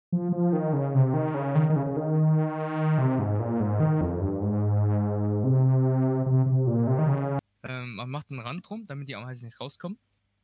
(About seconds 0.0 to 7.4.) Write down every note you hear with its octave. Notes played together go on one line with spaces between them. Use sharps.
F3
F3
D#3
C#3
C3
D#3
C#3
D#3
D#3
C#3
C#3
D#3
C3
G#2
A#2
G#2
D#3
F2
G2
G#2
C3
C3
C3
A#2
C3
D#3
C#3